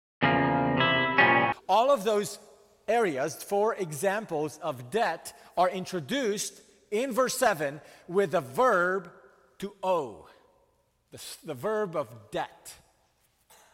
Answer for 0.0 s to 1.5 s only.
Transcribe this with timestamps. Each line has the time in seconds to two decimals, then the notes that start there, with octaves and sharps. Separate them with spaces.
0.23 E2 C#3 F3 A#3
0.77 C3 E4
1.18 C2 A#2 F3 G3 C#4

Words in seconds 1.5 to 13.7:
All of those areas, four examples of debt, are introduced in verse 7 with the verb to owe, the, the verb of debt.